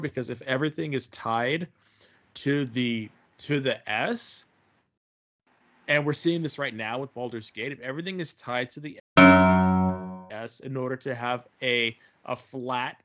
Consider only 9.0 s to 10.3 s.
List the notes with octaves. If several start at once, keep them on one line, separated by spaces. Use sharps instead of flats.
F#2